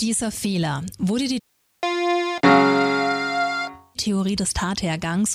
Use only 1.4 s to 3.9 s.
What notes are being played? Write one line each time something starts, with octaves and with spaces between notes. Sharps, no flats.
F4
C#3 F#3 G#3 F5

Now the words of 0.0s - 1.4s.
dieser Fehler wurde die